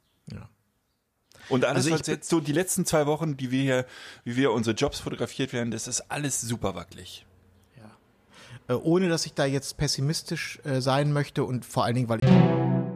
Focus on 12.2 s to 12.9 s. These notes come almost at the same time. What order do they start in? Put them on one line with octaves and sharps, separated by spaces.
C3 F#3 E3